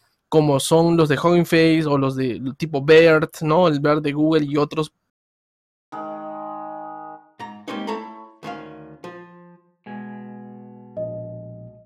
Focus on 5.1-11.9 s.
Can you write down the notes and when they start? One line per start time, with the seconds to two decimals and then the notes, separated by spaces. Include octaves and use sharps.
5.92 D#3 G#3
7.40 G#2 A#5
7.68 G3 G#3 A#3 C4 C#4 D#4
7.87 A3 E4 A4 C#5 A#5 B5
8.43 D2 D#3 C#4 F5
9.04 F3
9.86 B2 G#3 G#5
10.97 A#1 D#5